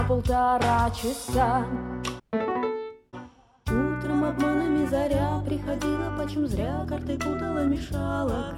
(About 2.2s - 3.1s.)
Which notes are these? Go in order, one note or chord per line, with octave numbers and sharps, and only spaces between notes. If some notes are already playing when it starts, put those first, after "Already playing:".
A3
A4
F#4
B3
A4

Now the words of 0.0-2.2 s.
полтора часа.